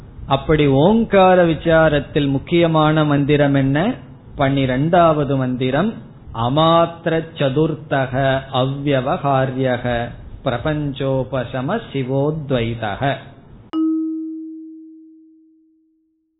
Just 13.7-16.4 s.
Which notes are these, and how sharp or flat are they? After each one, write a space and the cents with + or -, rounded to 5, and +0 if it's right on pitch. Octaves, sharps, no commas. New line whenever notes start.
D#4 +45